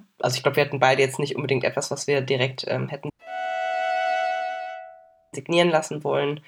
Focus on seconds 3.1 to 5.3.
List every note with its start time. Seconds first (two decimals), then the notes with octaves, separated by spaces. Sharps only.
3.26 E5 F#5